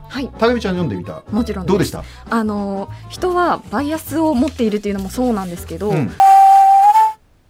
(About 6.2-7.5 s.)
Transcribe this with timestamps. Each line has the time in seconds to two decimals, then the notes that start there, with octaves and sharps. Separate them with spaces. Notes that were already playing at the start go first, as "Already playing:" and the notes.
Already playing: G5
6.84 G#5
6.93 A5